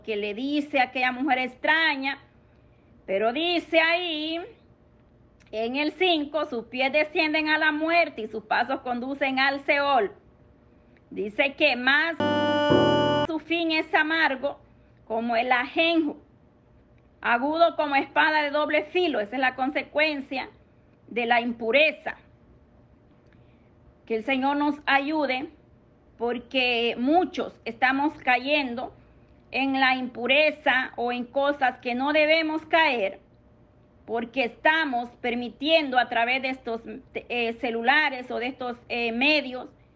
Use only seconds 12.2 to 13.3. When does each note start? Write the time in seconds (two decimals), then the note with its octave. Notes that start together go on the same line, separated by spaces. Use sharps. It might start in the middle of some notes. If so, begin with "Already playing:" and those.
Already playing: G#2 F#3 B3 D4 F#4
12.70 E2 B2 A3 C#4 F#4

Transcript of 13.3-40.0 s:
su fin es amargo como el ajenjo, agudo como espada de doble filo. Esa es la consecuencia de la impureza. Que el Señor nos ayude porque muchos estamos cayendo en la impureza o en cosas que no debemos caer porque estamos permitiendo a través de estos eh, celulares o de estos eh, medios